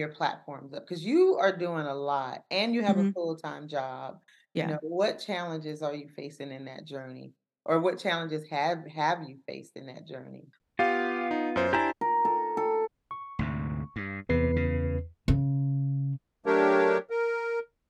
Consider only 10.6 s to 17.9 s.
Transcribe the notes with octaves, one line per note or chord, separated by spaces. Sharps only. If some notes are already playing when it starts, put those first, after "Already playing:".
B3 F4 G4 F5
D#4
F#2 C5
D4 E4 G4 C5 G#5 A#5
A#4
A4
A4
C#6
D2 G#2 C3
G2
E2 C3 B4 C7
C#3
C#3
F#3 A3 D4 G4 A#4 C#5
A#4